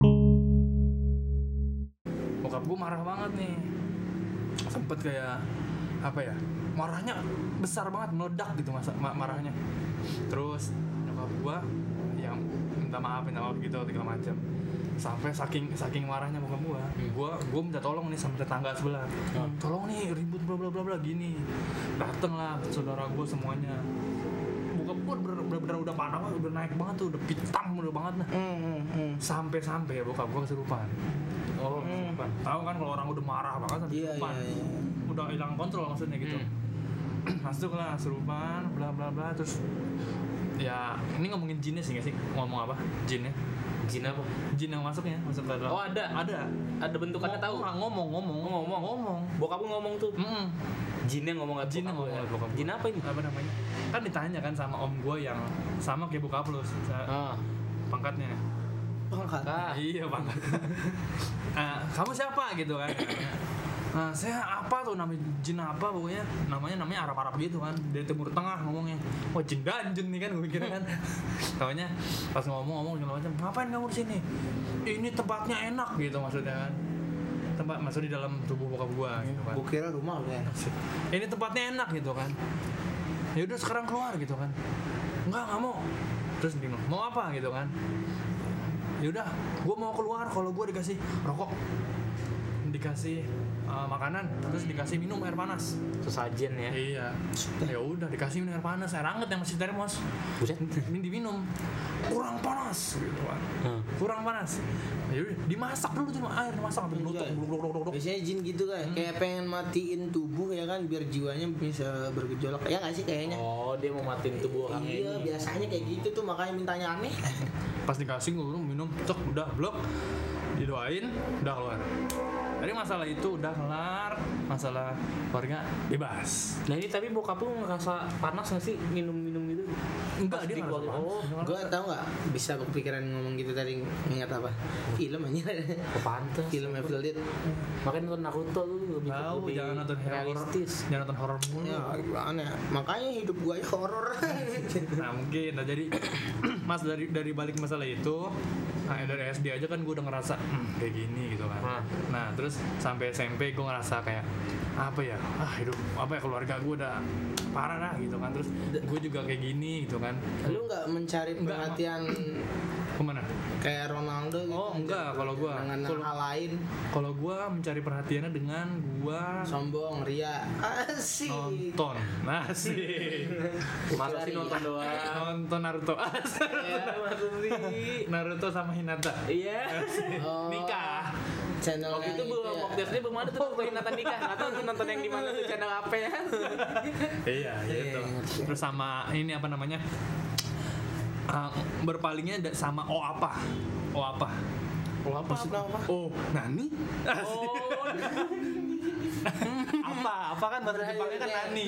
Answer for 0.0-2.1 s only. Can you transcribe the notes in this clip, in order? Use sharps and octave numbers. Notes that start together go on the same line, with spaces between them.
C#2 G#3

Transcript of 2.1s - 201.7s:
Bokap gue marah banget nih. Sempet kayak apa ya? Marahnya besar banget meledak gitu masa ma- marahnya. Terus nyokap gua yang minta maaf minta maaf gitu segala macam. Sampai saking saking marahnya bokap gua. Gua gua minta tolong nih sama tetangga sebelah. Tolong nih ribut bla bla bla bla gini. Dateng lah saudara gua semuanya. Bokap gua bener- bener-bener udah parah banget udah naik banget tuh udah pitam udah banget nah Hmm, hmm, hmm. sampai sampai bokap gua kesurupan. Oh, kesurupan. tahu kan kalau orang udah marah banget sampai Iya, kesurupan. iya, iya. udah hilang kontrol maksudnya gitu. Hmm. masuk lah serupan bla bla bla terus ya ini ngomongin jinnya sih nggak sih ngomong apa jinnya Jin apa? jin yang masuknya masuk ke dalam Oh, ada? ada Ada bentukannya tahu. ngomong ngomong ngomong ngomong. ngomong Bokap lu ngomong tuh. Mm-mm. Jinnya ngomong apa? Jinnya ngomong ya? bokap. Jin apa ini? apa namanya kan ditanya kan sama om gue yang sama kayak bokap lu Ah. pangkatnya Pangkat. Ah. iya pangkat Ah, kamu siapa gitu kan Nah, saya apa tuh namanya jin apa pokoknya? Namanya namanya Arab Arab gitu kan dari Timur Tengah ngomongnya. Wah jin danjun nih kan gue kira kan. Taunya pas ngomong-ngomong segala macam ngapain kamu di sini? Ini tempatnya enak gitu maksudnya kan. Tempat masuk di dalam tubuh bokap gua gitu kan. Gue kira rumah lu enak sih. ini tempatnya enak gitu kan. Ya udah sekarang keluar gitu kan. Enggak nggak mau. Terus bingung mau apa? gitu kan. Ya udah gue mau keluar kalau gue dikasih rokok dikasih uh, makanan terus dikasih minum air panas Sesajen ya. iya ya udah dikasih minum air panas air hangat yang masih termos Buset. ini diminum kurang panas gitu kan Hmm. kurang panas ya udah dimasak dulu tuh air dimasak sampai menutup Iya. Biasanya jin gitu kan, kayak pengen matiin tubuh ya kan, biar jiwanya bisa bergejolak. Ya nggak sih kayaknya? Oh, dia mau matiin tubuh orang Iya, ini. biasanya kayak gitu tuh makanya mintanya aneh. pas dikasih gue minum cek udah blok didoain udah keluar dari masalah itu udah kelar masalah keluarga bebas Nah ini tapi bokap lu ngerasa panas nggak sih minum-minum gitu? enggak Pas dia di ngerasa panas. Oh, Gue tau nggak bisa kepikiran ngomong gitu tadi ingat apa? Film aja. pantes. Film Evil Dead. Makanya nonton Naruto lu lebih tahu lebih jangan nonton horor jangan nonton horor mulu Ya ya? Makanya hidup gue ya horor. nah mungkin nah jadi mas dari dari balik masalah itu nah dari SD aja kan gue udah ngerasa "Hmm, kayak gini gitu kan. Nah. nah terus sampai SMP gue ngerasa kayak apa ya? Ah hidup apa ya keluarga gue udah parah dah gitu kan. Terus gue juga kayak gini gitu kan. Lu nggak mencari perhatian ke mana kayak Ronaldo gitu? Oh, enggak, kalau gua. dengan Kalau- hal lain Kalau gua mencari perhatiannya dengan gua sombong, ria, asik. nonton. Nasi. Masa sih nonton doang? nonton Naruto. Ya, masa sih? Naruto sama Hinata. Iya. Oh, Nikah. Channel Waktu itu belum ya. waktu SD belum ada tuh nonton Nathan nikah. Nggak tahu tuh nonton yang di mana tuh channel apa ya? Iya, gitu. ngerti. Terus sama ini apa namanya? Ah, berpalingnya sama oh apa? Oh apa? Oh apa? Maksudnya apa? Oh, nani? Oh, apa? Apa kan bahasa Jepangnya kan nani.